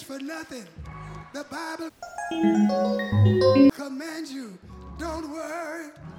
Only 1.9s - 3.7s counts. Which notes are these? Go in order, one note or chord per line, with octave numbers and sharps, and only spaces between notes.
F5
G#5
E4
G#3
F#5
C#5
B4
A#6
G#2
F#4
C5
C#4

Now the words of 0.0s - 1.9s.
for nothing. The Bible